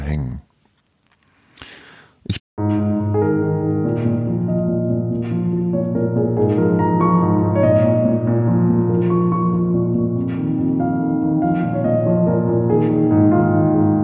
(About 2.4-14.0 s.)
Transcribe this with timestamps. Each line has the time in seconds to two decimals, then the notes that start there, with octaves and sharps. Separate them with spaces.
2.58 G#2
2.78 G#2
2.99 G#2
3.14 G#4
3.22 D#3 A#4
3.42 D#3
3.63 G#2
3.85 A#2
4.05 A#2
4.27 F3
4.48 F3 D#5
4.68 A#2
4.90 A#2
5.11 A#2
5.31 F3
5.53 F3
5.73 A#2 C#5
5.95 A#2 A#4
6.16 A#2 G#4
6.37 G#2 G#4
6.58 F3 A#4
6.79 F3 A#5
7.00 F3 C#6
7.21 G#2
7.42 G#2
7.55 C#5
7.63 A#2 D#5
7.84 A#2
8.05 A#2
8.27 A#2
8.47 F3
8.69 A#2
8.89 F3 A#4
9.10 F3 C#6
9.32 F3 C#6
9.53 F3
9.74 A#2
9.94 A#2
10.16 F2
10.37 D#3
10.58 F2
10.80 F2 F5
11.01 D#3
11.22 D#3
11.42 F3 F5
11.63 A#2
11.74 C#5
11.84 A#2 D#5
12.05 F3 C#5
12.27 A#2 A#4
12.48 A#2
12.69 D#3 G#4
12.89 D#3
13.11 G#2
13.32 D#3 F4
13.54 D#3
13.74 G#2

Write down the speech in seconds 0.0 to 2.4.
hängen. Ich